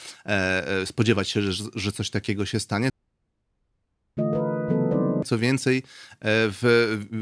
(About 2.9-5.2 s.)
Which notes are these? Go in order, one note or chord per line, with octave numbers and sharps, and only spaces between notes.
D3 E3 A3 F4 D#5
A#4 B4
C#3 E3 F#3 B3 A4 A#4
F#3 G3 C4 D#4 C5 D5